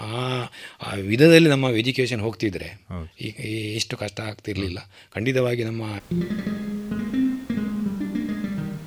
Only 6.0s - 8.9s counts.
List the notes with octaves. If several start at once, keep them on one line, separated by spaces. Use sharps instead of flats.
F3
G3
G#3
G3
G#3
G#3
A#3
C4
A#3
G#3
G3
D4
A#3
G#3
G3
D#3